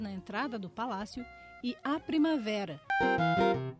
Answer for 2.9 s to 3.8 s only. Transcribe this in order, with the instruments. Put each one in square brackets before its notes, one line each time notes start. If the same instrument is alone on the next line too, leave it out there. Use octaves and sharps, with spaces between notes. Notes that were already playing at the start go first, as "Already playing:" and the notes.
Already playing: [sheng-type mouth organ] G5
[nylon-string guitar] G3 C4 F4 A#4
[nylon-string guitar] E3 [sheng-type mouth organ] F5
[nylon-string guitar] G3 C4 F4 A#4
C3